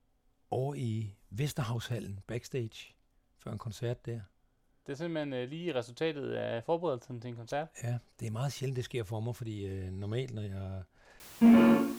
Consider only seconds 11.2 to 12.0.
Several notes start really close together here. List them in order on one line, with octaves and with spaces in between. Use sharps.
A#3 E4 A4 C#4 F4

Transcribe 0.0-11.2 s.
over i Vesterhavshallen backstage før en koncert der. Det er simpelthen øh, lige resultatet af forberedelsen til en koncert. Ja, det er meget sjældent, det sker for mig, fordi øh, normalt, når jeg